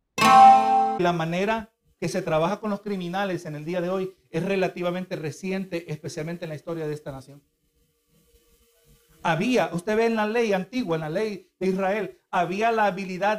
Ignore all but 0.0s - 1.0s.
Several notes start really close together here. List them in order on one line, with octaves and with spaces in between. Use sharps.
C5 A3 C4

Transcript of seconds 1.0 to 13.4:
la manera que se trabaja con los criminales en el día de hoy es relativamente reciente, especialmente en la historia de esta nación había, usted ve en la ley antigua, en la ley de Israel, había la habilidad